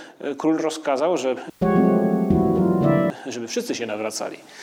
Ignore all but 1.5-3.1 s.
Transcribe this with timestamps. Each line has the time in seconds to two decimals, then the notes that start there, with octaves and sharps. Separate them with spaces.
1.61 F3 G#3 G4 C#5 F#5
1.75 F#3 A3 C4
2.30 E3 G3 A#3 E4 F#4
2.55 F#3 E4 F4 A#4
2.81 D3 A#3 E4 D5 E5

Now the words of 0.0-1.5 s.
e, król rozkazał, że,